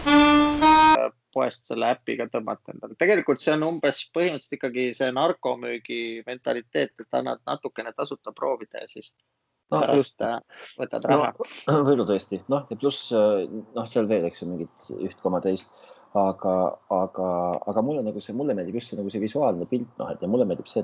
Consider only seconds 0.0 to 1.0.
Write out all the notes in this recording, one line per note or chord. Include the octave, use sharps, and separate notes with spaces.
D4
D#4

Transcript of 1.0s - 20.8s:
äh, poest selle äpiga tõmmata endale. tegelikult see on umbes põhimõtteliselt ikkagi see narkomüügi mentaliteet, et annad natukene tasuta proovida ja siis no, pärast äh, võtad raha no,. võib-olla tõesti, noh ja pluss äh, noh, seal veel, eks ju, mingit üht koma teist aga, aga, aga mulle nagu see, mulle meeldib just see nagu see visuaalne pilt, noh, et ja mulle meeldib see,